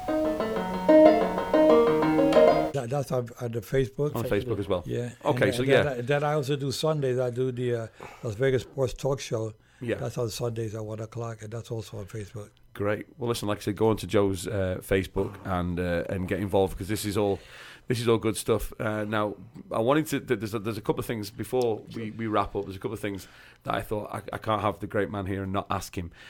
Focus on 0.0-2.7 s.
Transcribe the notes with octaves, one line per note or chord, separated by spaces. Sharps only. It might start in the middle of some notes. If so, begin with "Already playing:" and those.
Already playing: F#5
D#4
A3
A3
F#3
F#3
D#4
A3 F5
F#3
F#3
D#4
A#3
D#3
D#3
C#4
A#3 D#5
D#3 F5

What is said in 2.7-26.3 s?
that- that's on, on the Facebook. on Facebook as well. Yeah. Okay, And so then- yeah, Then, then I also do Sundays. I do the uh, Las Vegas Sports Talk Show. yeah, That's on Sundays at one o'clock, and that's also on Facebook. Great. Well, listen, like I said, go onto Joe's uh, Facebook and uh, and get involved because this is all this is all good stuff. Uh, now, I wanted to. There's a, there's a couple of things before we, we wrap up. There's a couple of things that I thought I, I can't have the great man here and not ask him